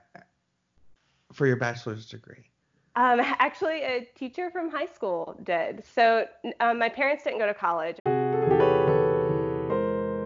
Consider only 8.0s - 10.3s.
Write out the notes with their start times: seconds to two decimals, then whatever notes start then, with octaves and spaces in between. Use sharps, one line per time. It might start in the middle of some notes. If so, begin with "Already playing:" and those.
8.05 C3 F#4 G#4
8.33 A4
8.42 G#4
8.47 E2 G4 A4
8.60 B4 C#5
8.87 E2 A4 B4
9.29 E2
9.70 G#3 A#4 C5